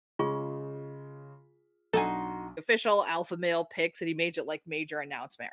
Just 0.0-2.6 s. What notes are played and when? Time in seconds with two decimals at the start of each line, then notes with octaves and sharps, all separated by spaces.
0.19 C#3 G#3 F4 G#4 C#6
1.93 B1 D4 D#4 F#4 A4 G#5 C6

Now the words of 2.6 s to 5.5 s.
official alpha male picks and he made it like major announcement.